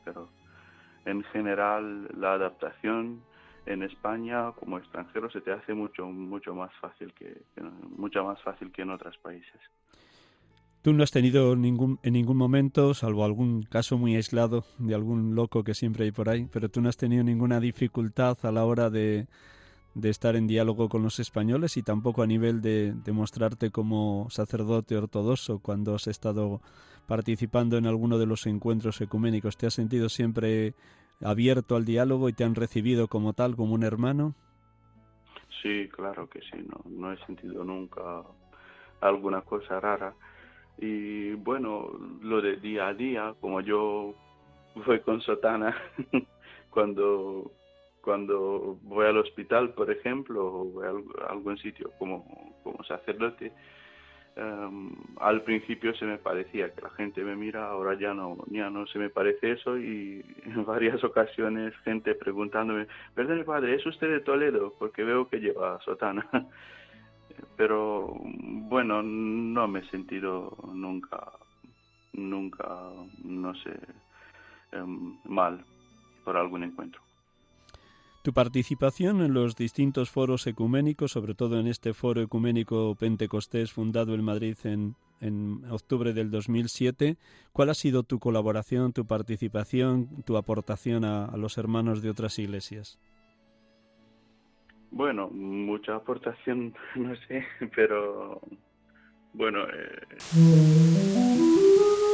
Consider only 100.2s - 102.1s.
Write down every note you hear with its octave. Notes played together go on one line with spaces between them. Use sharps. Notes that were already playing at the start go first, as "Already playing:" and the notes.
E3
D#3
E3
G3
B3
E4
G4
G#4
G#4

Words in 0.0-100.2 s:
pero en general la adaptación en España como extranjero se te hace mucho mucho más fácil que, mucho más fácil que en otros países. Tú no has tenido ningún, en ningún momento, salvo algún caso muy aislado de algún loco que siempre hay por ahí, pero tú no has tenido ninguna dificultad a la hora de, de estar en diálogo con los españoles y tampoco a nivel de, de, mostrarte como sacerdote ortodoxo cuando has estado participando en alguno de los encuentros ecuménicos. ¿Te has sentido siempre abierto al diálogo y te han recibido como tal, como un hermano? Sí, claro que sí, no, no he sentido nunca alguna cosa rara y bueno, lo de día a día, como yo voy con sotana cuando, cuando voy al hospital, por ejemplo, o voy a algún sitio como, como sacerdote, em, al principio se me parecía que la gente me mira, ahora ya no, ya no se me parece eso y en varias ocasiones gente preguntándome, perdón padre, ¿es usted de Toledo? Porque veo que lleva sotana. pero bueno, no me he sentido nunca, nunca, no sé, em, mal por algún encuentro. Tu participación en los distintos foros ecuménicos, sobre todo en este foro ecuménico Pentecostés fundado en Madrid en, en octubre del 2007, ¿cuál ha sido tu colaboración, tu participación, tu aportación a los hermanos de otras iglesias? Bueno, mucha aportación, no sé, pero bueno, eh,